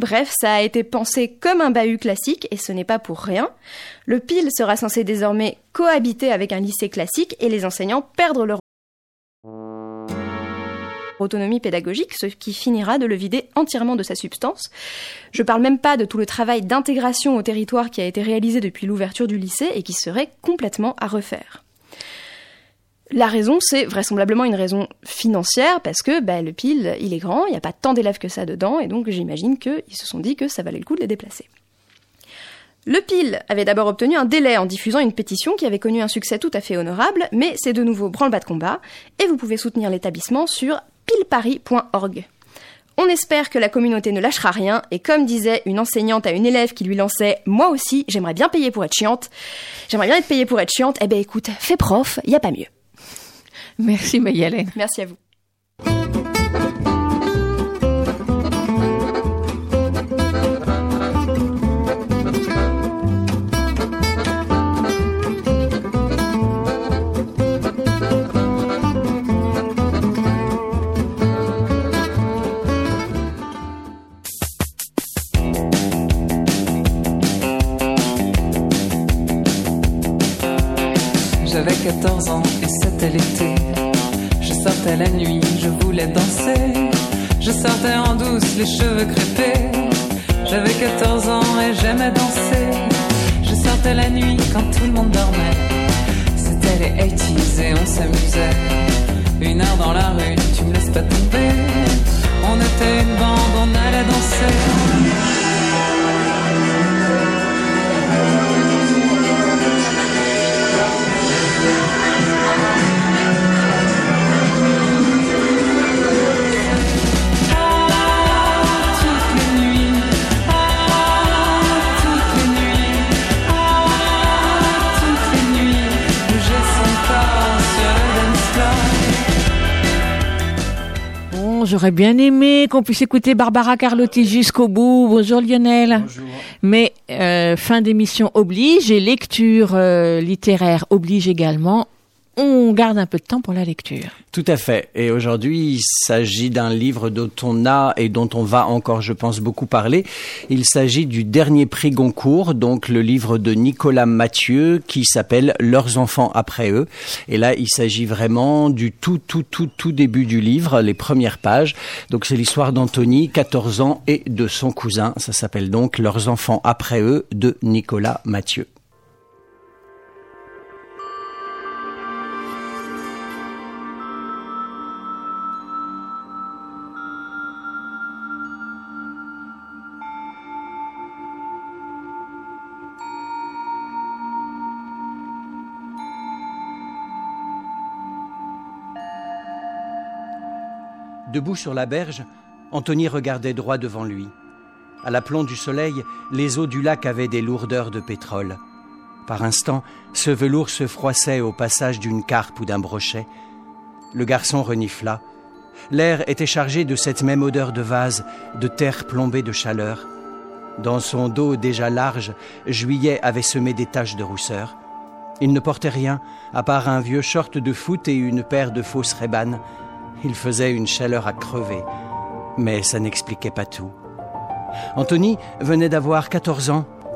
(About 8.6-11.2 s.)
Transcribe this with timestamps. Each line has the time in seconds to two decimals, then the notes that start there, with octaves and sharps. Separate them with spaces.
9.45 A2
10.08 F#2 G#3 A#3 A4 A#4 C#5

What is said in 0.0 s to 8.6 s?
Bref, ça a été pensé comme un bahut classique et ce n'est pas pour rien. Le PIL sera censé désormais cohabiter avec un lycée classique et les enseignants perdre leur